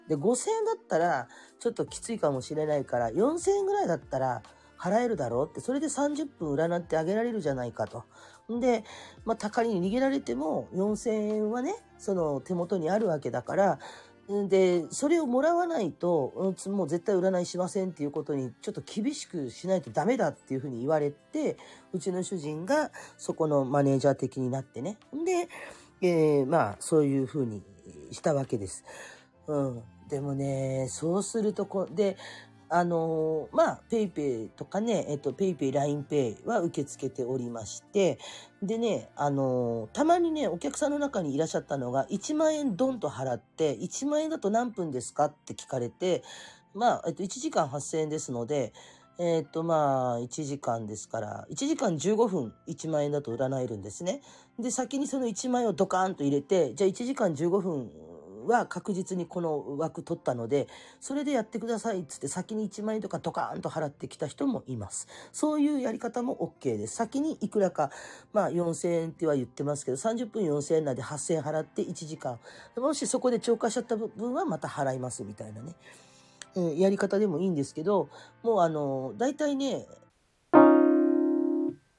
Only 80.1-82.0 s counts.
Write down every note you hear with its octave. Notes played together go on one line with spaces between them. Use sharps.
C#4 D#4 F4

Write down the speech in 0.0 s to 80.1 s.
で、5000円だったら、ちょっときついかもしれないから、4000円ぐらいだったら、払えるだろうって、それで30分占ってあげられるじゃないかと。んで、まあ、高に逃げられても4000円はね、その手元にあるわけだから、で、それをもらわないと、もう絶対占いしませんっていうことに、ちょっと厳しくしないとダメだっていうふうに言われて、うちの主人がそこのマネージャー的になってね。で、えー、まあ、そういうふうにしたわけです。うん。でもね、そうするとこ、で、あのー、まあ、 PayPay とかね、えっと、 PayPay、LINE Pay は受け付けておりまして、でね、あのー、たまにね、お客さんの中にいらっしゃったのが、1万円ドンと払って、1万円だと何分ですかって聞かれて、まあ、えっと、1時間8000円ですので、えっと、まあ、1時間ですから、1時間15分1万円だと占えるんですね。で、先にその1万円をドカーンと入れて、じゃあ1時間15分 は確実にこの枠取ったので、それでやってくださいっつって先に1万円とかドカーンと払ってきた人もいます。そういうやり方も OK です。先にいくらか、まあ4000円っては言ってますけど、30分4000円なんで8000円払って1時間。もしそこで超過しちゃった部分はまた払いますみたいなね。やり方でもいいんですけど、もうあの、大体ね、